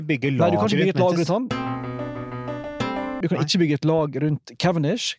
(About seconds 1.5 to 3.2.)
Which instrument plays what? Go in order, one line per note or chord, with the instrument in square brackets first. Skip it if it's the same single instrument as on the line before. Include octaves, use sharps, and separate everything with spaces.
[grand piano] B2 [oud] C4
[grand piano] B2
B2
D4
B2
B2
D4
D4
[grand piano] G3 [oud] C4
[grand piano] D4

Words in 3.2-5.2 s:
Du kan Nei. ikke bygge et lag rundt Cavendish.